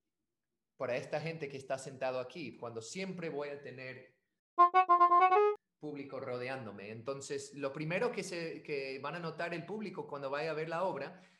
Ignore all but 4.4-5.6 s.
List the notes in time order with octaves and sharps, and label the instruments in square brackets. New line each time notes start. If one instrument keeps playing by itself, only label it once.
[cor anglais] F4
F#4
F4
F4
F4
F#4
F#4
G#4